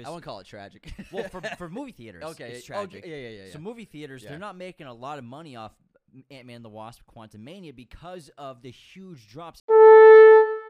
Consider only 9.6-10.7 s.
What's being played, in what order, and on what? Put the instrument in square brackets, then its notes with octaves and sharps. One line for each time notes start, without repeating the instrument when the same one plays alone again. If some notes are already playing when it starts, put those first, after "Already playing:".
[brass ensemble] A4